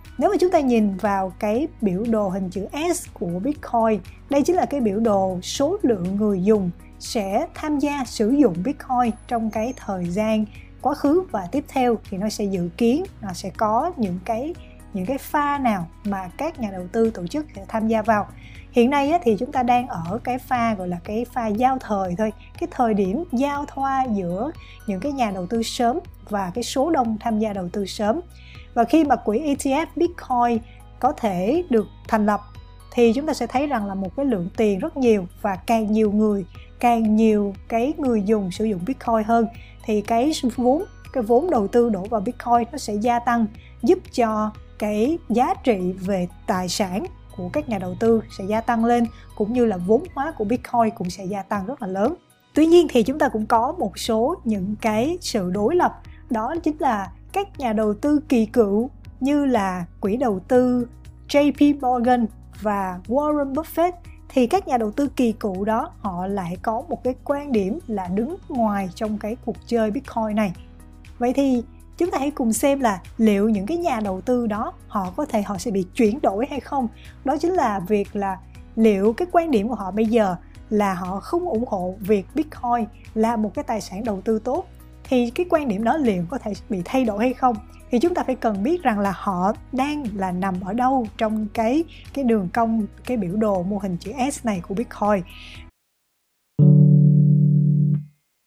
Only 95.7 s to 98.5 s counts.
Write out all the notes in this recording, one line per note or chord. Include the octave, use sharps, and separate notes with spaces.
D3 F#3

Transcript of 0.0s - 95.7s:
nếu mà chúng ta nhìn vào cái biểu đồ hình chữ S của Bitcoin, đây chính là cái biểu đồ số lượng người dùng sẽ tham gia sử dụng Bitcoin trong cái thời gian quá khứ và tiếp theo thì nó sẽ dự kiến nó sẽ có những cái những cái pha nào mà các nhà đầu tư tổ chức sẽ tham gia vào hiện nay á, thì chúng ta đang ở cái pha gọi là cái pha giao thời thôi. Cái thời điểm giao thoa giữa những cái nhà đầu tư sớm và cái số đông tham gia đầu tư sớm. Và khi mà quỹ ETF Bitcoin có thể được thành lập thì chúng ta sẽ thấy rằng là một cái lượng tiền rất nhiều và càng nhiều người càng nhiều cái người dùng sử dụng Bitcoin hơn thì cái vốn cái vốn đầu tư đổ vào Bitcoin nó sẽ gia tăng giúp cho cái giá trị về tài sản của các nhà đầu tư sẽ gia tăng lên, cũng như là vốn hóa của Bitcoin cũng sẽ gia tăng rất là lớn. Tuy nhiên thì chúng ta cũng có một số những cái sự đối lập đó chính là các nhà đầu tư kỳ cựu như là quỹ đầu tư JP Morgan và Warren Buffett thì các nhà đầu tư kỳ cựu đó, họ lại có một cái quan điểm là đứng ngoài trong cái cuộc chơi Bitcoin này. Vậy thì chúng ta hãy cùng xem là liệu những cái nhà đầu tư đó họ có thể họ sẽ bị chuyển đổi hay không. Đó chính là việc là liệu cái quan điểm của họ bây giờ là họ không ủng hộ việc bitcoin là một cái tài sản đầu tư tốt thì cái quan điểm đó liệu có thể bị thay đổi hay không? Thì chúng ta phải cần biết rằng là họ đang là nằm ở đâu trong cái cái đường cong cái biểu đồ mô hình chữ S này của Bitcoin.